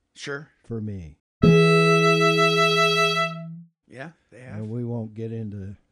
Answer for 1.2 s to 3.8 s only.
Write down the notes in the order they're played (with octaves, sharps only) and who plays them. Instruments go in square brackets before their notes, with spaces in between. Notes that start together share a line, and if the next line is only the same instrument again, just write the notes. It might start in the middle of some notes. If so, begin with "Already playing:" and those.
[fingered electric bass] E3 [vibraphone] G#4 [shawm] E5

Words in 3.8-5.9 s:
Yeah, they have. And we won't get into